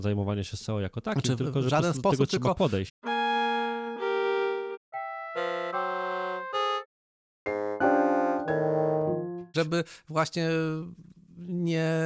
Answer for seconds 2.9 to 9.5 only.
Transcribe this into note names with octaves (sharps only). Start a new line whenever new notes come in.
A#3 G#5
G4 A#4
E5 G5
F3 B4
F#3 C5 G5 D6 E6
G#4 A4 C5
G#2 C7
F3 C#4 D4 G4 D5 G5 F#6
A2 D#3 G#6
F3